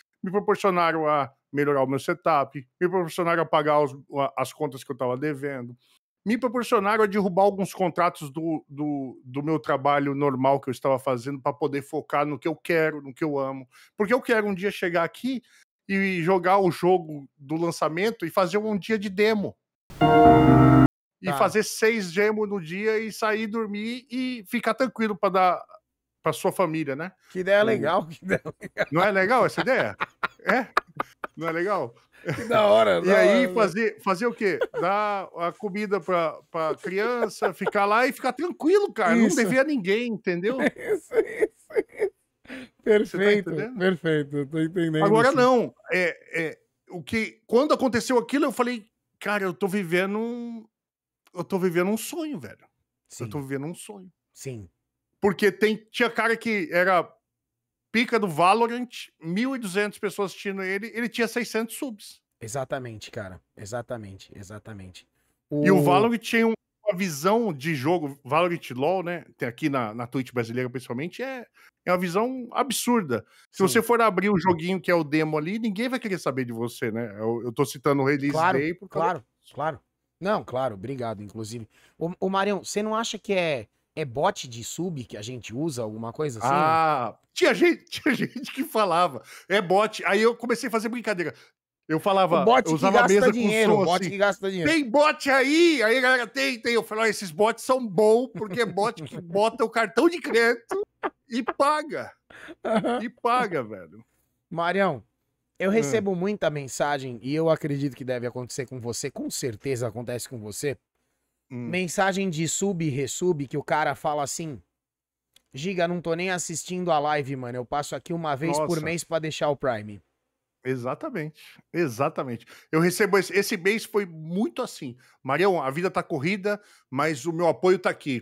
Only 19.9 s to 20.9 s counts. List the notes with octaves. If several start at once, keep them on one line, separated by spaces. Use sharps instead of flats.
D#3 F5
C2
C3